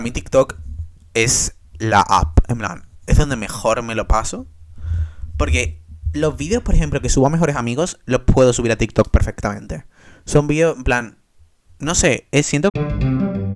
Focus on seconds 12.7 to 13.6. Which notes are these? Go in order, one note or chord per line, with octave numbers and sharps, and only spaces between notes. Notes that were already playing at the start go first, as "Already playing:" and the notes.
D3
G#1
C3
G3
G2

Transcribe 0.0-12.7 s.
mí TikTok es la app. En plan, es donde mejor me lo paso. Porque los vídeos, por ejemplo, que subo a mejores amigos, los puedo subir a TikTok perfectamente. Son vídeos, en plan, no sé, siento